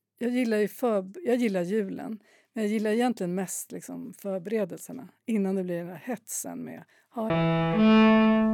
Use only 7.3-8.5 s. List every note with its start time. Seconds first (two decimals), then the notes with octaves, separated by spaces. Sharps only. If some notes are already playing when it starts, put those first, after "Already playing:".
Already playing: E3
7.76 A3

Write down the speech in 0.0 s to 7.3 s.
jag gillar, ju för, jag gillar julen, men jag gillar egentligen mest liksom förberedelserna innan det blir den här hetsen med har